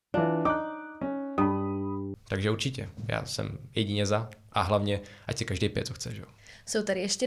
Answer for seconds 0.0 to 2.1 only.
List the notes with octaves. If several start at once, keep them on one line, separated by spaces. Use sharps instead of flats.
E3 D4 F4
D#4 D6 F#6
C#4
G2 B5 D#6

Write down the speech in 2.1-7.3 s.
takže určitě. Já jsem jedině za a hlavně, ať si každý pije, co chce. Že? Jsou tady ještě